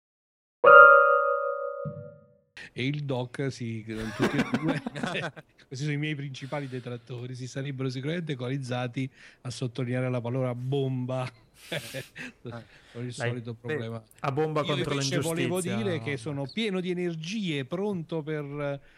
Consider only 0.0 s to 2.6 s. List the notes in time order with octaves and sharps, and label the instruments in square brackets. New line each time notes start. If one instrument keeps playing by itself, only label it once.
[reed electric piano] B4 C#5 D5 D#6 F6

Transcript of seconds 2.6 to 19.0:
e il doc, si, tutti e due, questi sono i miei principali detrattori, si sarebbero sicuramente coalizzati a sottolineare la parola bomba. con il solito problema. a bomba Io contro l'ingiustizia. volevo dire no? che sono pieno di energie, pronto per eh,